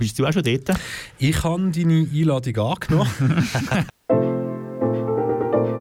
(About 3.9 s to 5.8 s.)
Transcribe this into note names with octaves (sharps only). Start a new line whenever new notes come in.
C3 F3 A3 C4 C5 E5
A#2 A3 C4
A4
G4 A#4
G4 A#4
G4 A#4
A#2 A3 C4 A#4 D5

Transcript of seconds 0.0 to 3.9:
Bist du auch schon dort? Ich habe deine Einladung angenommen.